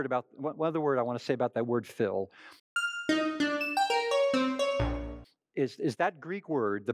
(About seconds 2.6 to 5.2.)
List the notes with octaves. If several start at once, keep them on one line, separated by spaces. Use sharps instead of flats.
F6
D#4
D4
E7
G5
A#4
C#5
C4
C#5
A#1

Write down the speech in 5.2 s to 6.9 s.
is, is that Greek word, the,